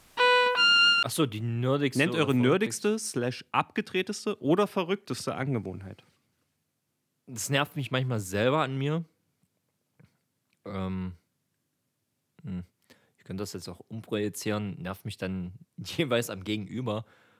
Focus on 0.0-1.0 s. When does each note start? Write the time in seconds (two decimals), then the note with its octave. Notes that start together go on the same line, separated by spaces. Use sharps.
0.18 B4
0.57 F6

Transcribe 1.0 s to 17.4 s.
Achso, die nerdigste. Nennt eure nerdigste, slash abgedrehteste oder verrückteste Angewohnheit. das nervt mich manchmal selber an mir. Ähm, hm. ich könnte das jetzt auch umprojizieren, nervt mich dann jeweils am Gegenüber,